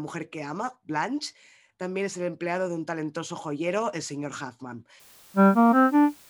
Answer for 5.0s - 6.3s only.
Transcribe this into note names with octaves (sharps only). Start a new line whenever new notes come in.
G3
A#3
C4
D4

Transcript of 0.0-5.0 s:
mujer que ama, Blanche. También es el empleado de un talentoso joyero, el señor Huffman.